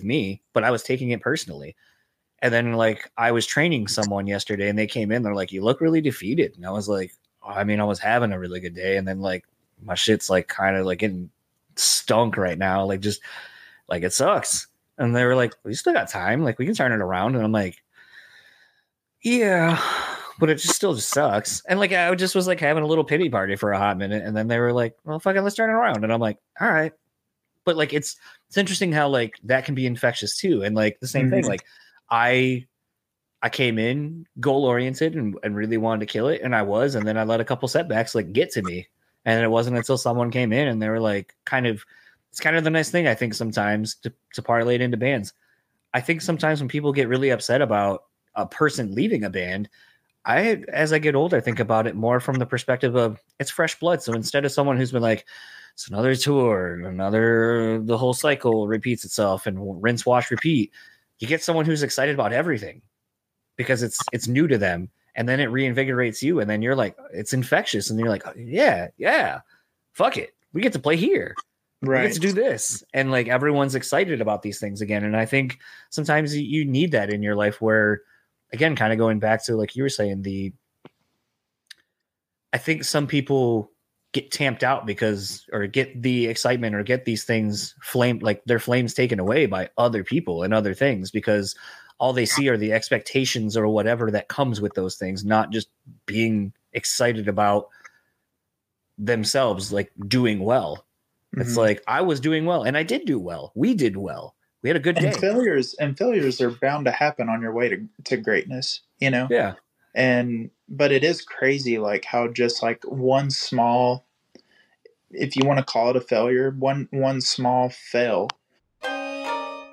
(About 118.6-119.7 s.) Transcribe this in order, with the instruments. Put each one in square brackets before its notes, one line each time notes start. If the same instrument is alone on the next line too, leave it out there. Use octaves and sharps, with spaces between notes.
[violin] C#4 [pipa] C5 G5 [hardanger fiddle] D#5
[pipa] A4 A#4 D5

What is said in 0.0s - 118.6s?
me, but I was taking it personally. And then like I was training someone yesterday and they came in, they're like, You look really defeated. And I was like, I mean, I was having a really good day. And then like my shit's like kind of like getting stunk right now. Like just like it sucks. And they were like, We still got time, like we can turn it around. And I'm like, Yeah, but it just still just sucks. And like I just was like having a little pity party for a hot minute. And then they were like, Well, fucking let's turn it around. And I'm like, All right. But like it's it's interesting how like that can be infectious too. And like the same thing, Mhm. like I I came in goal oriented and, and really wanted to kill it, and I was, and then I let a couple setbacks like get to me, and it wasn't until someone came in and they were like, kind of, it's kind of the nice thing I think sometimes to to parlay it into bands. I think sometimes when people get really upset about a person leaving a band, I as I get older, think about it more from the perspective of it's fresh blood. So instead of someone who's been like, it's another tour, another the whole cycle repeats itself and rinse, wash, repeat you get someone who's excited about everything because it's it's new to them. And then it reinvigorates you. And then you're like it's infectious. And you're like yeah yeah fuck it. We get to play here. We Right. get to do this. And like everyone's excited about these things again. And i think sometimes you need that in your life where again kind of going back to like you were saying the i think some people get tamped out because or get the excitement or get these things flamed like their flames taken away by other people and other things because all they see are the expectations or whatever that comes with those things not just being excited about themselves like doing well. It's Mhm. like i was doing well and i did do well. We did well. We had a good day. failures and failures are bound to happen on your way to, to greatness you know? Yeah. And but it is crazy like how just like one small if you want to call it a failure one one small fail